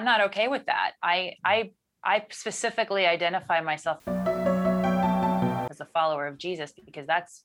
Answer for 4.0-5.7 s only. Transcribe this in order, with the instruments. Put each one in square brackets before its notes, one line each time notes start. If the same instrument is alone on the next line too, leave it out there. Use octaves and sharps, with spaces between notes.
[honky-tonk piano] B1 D5
F#3 E5
B1 C#5
B1 E5
B1 G5
B1 A5
B1 A5
B2 G5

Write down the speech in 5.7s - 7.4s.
as a follower of Jesus because that's